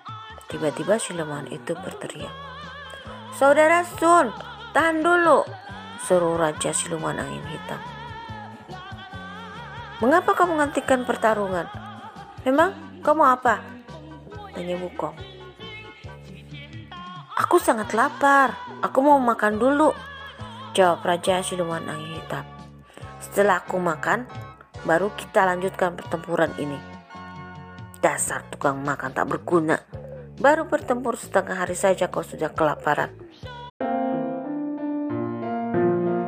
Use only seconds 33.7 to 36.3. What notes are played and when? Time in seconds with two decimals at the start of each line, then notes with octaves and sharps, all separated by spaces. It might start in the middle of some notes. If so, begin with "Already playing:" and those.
33.80 A#3 C4
34.12 E3
34.44 D4
34.78 D4
35.10 A#2
35.42 A#3
35.74 A#2 F3
36.06 A#3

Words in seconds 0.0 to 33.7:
Tiba-tiba siluman itu berteriak. Saudara Sun, tahan dulu, seru Raja Siluman Angin Hitam. Mengapa kau menghentikan pertarungan? Memang kamu apa? Tanya Wukong. Aku sangat lapar, aku mau makan dulu, jawab Raja Siluman Angin Hitam. Setelah aku makan, Baru kita lanjutkan pertempuran ini. Dasar tukang makan tak berguna. Baru bertempur setengah hari saja kau sudah kelaparan.